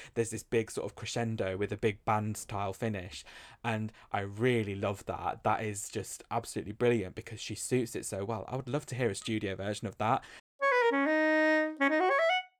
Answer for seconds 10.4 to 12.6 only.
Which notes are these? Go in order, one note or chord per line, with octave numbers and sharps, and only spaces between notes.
C#5
B4
A#4
C#4
D#4
C#4
D#4
F#4
C#5
E5
F#5